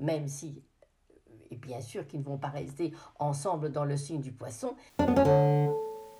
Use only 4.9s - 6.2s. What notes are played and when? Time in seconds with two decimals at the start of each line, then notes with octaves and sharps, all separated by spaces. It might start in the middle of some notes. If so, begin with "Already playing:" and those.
4.99 D4
5.08 B3
5.16 C#4
5.25 D3